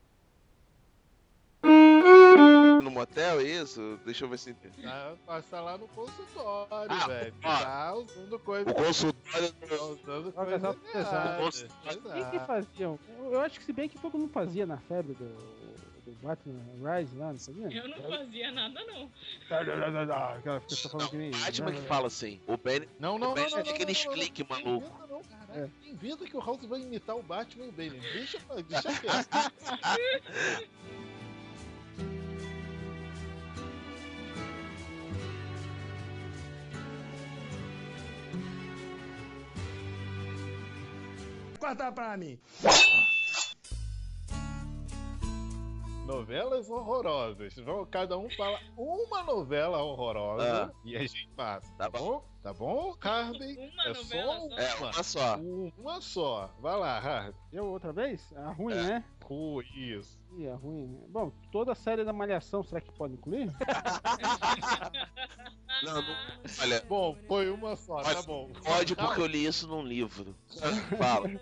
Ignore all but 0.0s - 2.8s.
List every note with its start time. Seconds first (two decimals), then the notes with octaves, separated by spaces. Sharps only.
1.66 D#4
2.04 F#4
2.39 D4